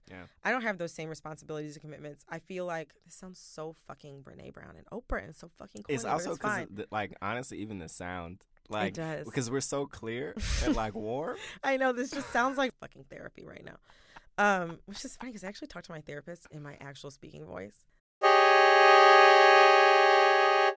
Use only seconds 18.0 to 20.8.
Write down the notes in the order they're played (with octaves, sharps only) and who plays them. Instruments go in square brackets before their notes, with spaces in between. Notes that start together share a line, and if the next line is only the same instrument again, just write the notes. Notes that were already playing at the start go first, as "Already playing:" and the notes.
[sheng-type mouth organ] G4 G#4 C#5 D#5